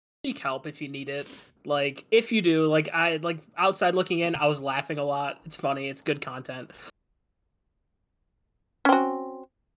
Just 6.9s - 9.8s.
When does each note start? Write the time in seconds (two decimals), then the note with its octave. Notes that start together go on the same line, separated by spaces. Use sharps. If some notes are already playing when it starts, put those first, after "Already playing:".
8.85 C#4
8.89 C4
8.92 F#4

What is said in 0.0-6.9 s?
seek help if you need it. Like, if you do, like, I like outside looking in, I was laughing a lot. It's funny, it's good content.